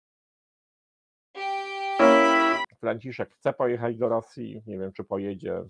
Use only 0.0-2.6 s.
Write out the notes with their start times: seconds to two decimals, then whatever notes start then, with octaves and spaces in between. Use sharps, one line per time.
1.35 G4 G5
1.99 A#3 C#4 E4 B5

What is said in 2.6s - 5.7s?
Franciszek chce pojechać do Rosji, nie wiem czy pojedzie,